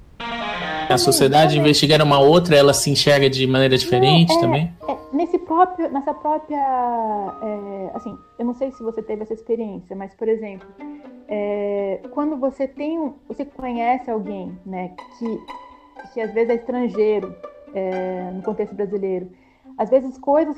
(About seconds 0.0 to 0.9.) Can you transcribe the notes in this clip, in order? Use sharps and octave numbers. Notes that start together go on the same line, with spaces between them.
A#3
A#3
G#3
F3
D#3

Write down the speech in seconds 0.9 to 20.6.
a sociedade, também. investigar uma outra, ela se enxerga de maneira diferente é, também? É, nesse próprio, nessa própria. É, assim, eu não sei se você teve essa experiência, mas, por exemplo, é, quando você tem um, você conhece alguém, né, que que às vezes é estrangeiro é, no contexto brasileiro. Às vezes coisas